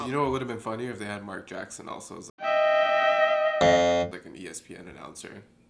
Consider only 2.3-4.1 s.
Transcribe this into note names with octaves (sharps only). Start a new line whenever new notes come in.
D#5 E5 G5
F2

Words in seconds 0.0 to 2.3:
Um, you know what would have been funnier if they had Mark Jackson also as